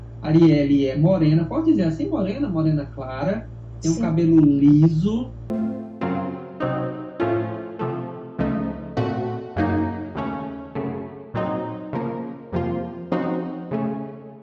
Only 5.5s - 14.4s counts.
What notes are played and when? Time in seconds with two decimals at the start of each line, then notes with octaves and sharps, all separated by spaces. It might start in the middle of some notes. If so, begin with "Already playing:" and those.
Already playing: A2 A3 C4 F4
6.01 F#2 C#3 F#3 C4 F4
6.60 C3 F#3 C4 D#4
7.20 A2 F3 A3 C#4 F4
7.79 C3 F3 A3
8.38 C#2 C#3 F3 A3 D#4
8.97 A#2 A3 C4 F#4
9.56 F#2 C#3 F#3 A#3 D#4
10.15 D#2 C#3 A3 C#4
10.75 F#2 C#3 A3
11.34 A#2 F#3 C4 D#4
11.93 C#3 F3 A#3
12.52 F2 C3 F3 A#3 F4
13.12 C#3 F3 C4 D#4 F#4
13.71 C#3 A3 C#4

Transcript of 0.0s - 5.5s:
Arielle é morena, pode dizer assim, morena, morena clara, tem Sim. um cabelo liso,